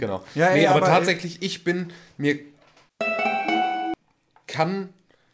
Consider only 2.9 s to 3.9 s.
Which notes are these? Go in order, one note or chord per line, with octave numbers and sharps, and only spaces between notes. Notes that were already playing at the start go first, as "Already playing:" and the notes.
E5
F#5
G5
D#4
E4 F#5